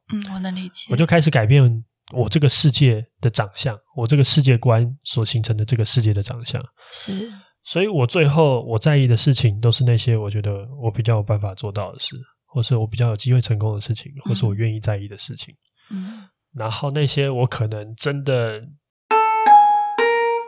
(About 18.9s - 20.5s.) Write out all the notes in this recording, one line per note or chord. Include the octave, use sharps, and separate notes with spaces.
A4
G#5
A#4